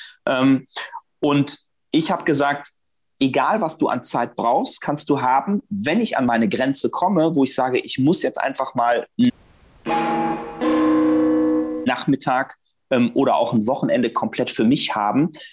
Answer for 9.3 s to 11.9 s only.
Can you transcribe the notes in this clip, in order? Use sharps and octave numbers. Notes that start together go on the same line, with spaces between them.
D2 E3 A#3 C5 D#5 G#5
B3 D#4 C5